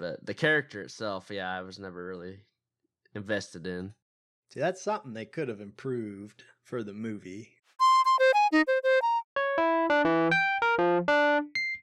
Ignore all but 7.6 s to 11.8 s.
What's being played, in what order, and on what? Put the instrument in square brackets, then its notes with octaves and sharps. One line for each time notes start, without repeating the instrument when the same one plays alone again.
[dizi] C6
C6
C5
G#5
D#4
C5
C5
A#5
[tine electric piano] C#5
E4
D4
E3
G5
A#4
F3
D4
C7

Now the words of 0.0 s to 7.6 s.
But the character itself, yeah, I was never really invested in. See, that's something they could have improved for the movie.